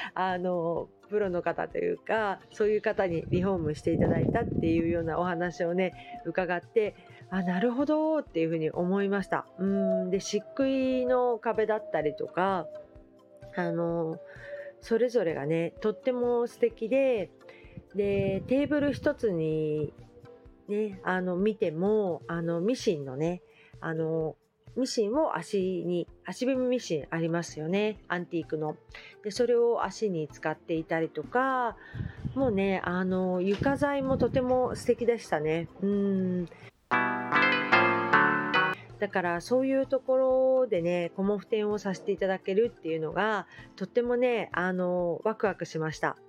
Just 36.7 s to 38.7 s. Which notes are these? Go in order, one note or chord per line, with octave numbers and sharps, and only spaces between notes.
B2 G3 B3 E4
D3 G3 B3 E4
C5
B4
A2 F3 A#3 C#4 F4 C5
D3 F#3 A3
D#3 F#3 B4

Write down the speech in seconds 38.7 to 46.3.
だからそういうところでね、コモフ展をさせていただけるっていうのが、とってもね、あの、ワクワクしました。